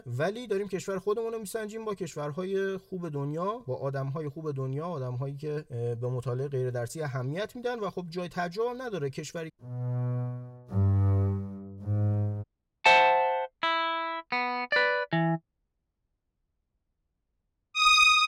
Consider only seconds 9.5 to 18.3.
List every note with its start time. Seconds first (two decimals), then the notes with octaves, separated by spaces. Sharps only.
9.62 B2
10.70 G2
11.82 G#2
12.86 C5 E5 F#5 A5
13.63 E4
14.32 B3
14.72 B4 D5
15.13 E3
17.73 D#6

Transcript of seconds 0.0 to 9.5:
ولی داریم کشور خودمون رو میسنجیم با کشورهای خوب دنیا با آدمهای خوب دنیا آدمهایی که به مطالعه غیر درسی اهمیت میدن. و خب جای تعجب نداره. کشوری